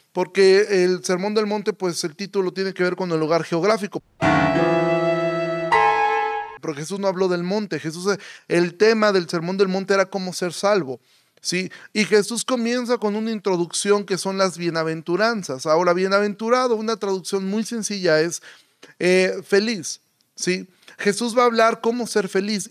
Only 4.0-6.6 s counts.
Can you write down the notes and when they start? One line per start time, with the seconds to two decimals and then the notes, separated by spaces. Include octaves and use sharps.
4.22 F#1 D2 D#3 E5
4.55 E3 F3
5.72 A4 G#5 A#5 C6 B6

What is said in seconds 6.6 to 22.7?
pero Jesús no habló del monte. Jesús, el tema del Sermón del Monte era cómo ser salvo. ¿Sí? Y Jesús comienza con una introducción que son las bienaventuranzas. Ahora, bienaventurado, una traducción muy sencilla es eh, feliz. ¿sí? Jesús va a hablar cómo ser feliz.